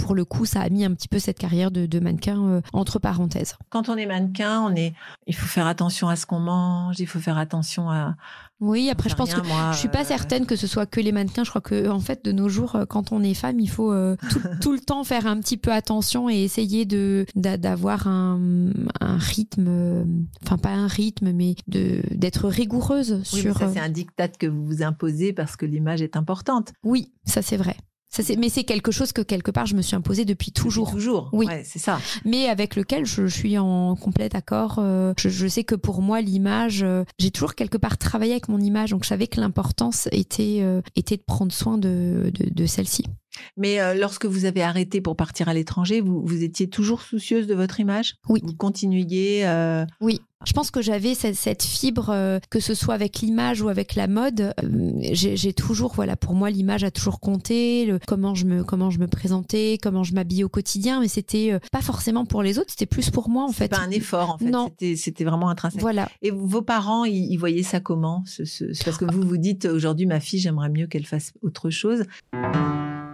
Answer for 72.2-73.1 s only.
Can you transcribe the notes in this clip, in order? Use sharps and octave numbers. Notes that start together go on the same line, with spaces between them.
B2
F#2
D3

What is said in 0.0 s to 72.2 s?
Pour le coup, ça a mis un petit peu cette carrière de, de mannequin euh, entre parenthèses. Quand on est mannequin, on est, il faut faire attention à ce qu'on mange, il faut faire attention à, oui, après, je pense que je suis pas euh, certaine que ce soit que les mannequins. Je crois que, en fait, de nos jours, euh, quand on est femme, il faut euh, tout, le temps faire un petit peu attention et essayer de d'avoir un, un rythme, enfin pas un rythme, mais de d'être rigoureuse oui, sur. ça, c'est un diktat que vous vous imposez parce que l'image est importante. Oui, ça c'est vrai. Ça, c'est, mais c'est quelque chose que quelque part je me suis imposé depuis toujours. Depuis toujours. Oui. Ouais, c'est ça. mais avec lequel je, je suis en complet accord. Euh, je, je sais que pour moi, l'image, euh, j'ai toujours quelque part travaillé avec mon image, donc je savais que l'importance était, euh, était de prendre soin de, de, de celle-ci. Mais euh, lorsque vous avez arrêté pour partir à l'étranger, vous, vous étiez toujours soucieuse de votre image? Oui. Vous continuiez euh, Oui. Je pense que j'avais cette, cette fibre, euh, que ce soit avec l'image ou avec la mode. euh, j'ai toujours, voilà, pour moi, l'image a toujours compté. Le, comment je me, comment je me présentais, comment je m'habillais au quotidien. Mais c'était euh, pas forcément pour les autres, c'était plus pour moi en fait. pas un effort en fait. Non. C'était- vraiment intrinsèque. Voilà. Et vos parents, ils, ils voyaient ça comment ce, Parce que vous vous dites aujourd'hui, ma fille, j'aimerais mieux qu'elle fasse autre chose.